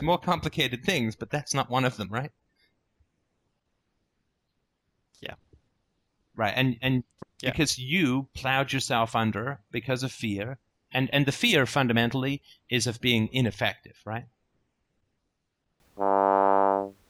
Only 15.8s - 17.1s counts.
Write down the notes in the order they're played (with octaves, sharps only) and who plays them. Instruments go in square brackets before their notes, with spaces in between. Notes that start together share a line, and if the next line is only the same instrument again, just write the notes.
[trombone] G2